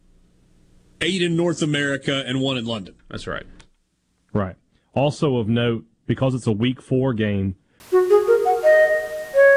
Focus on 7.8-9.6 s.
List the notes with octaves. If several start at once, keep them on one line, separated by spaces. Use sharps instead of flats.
F#4
G#4
A#4
F#5
D#5
C#5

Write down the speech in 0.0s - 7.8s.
eight in North America, and one in London. That's right. Right. Also of note, because it's a week four game,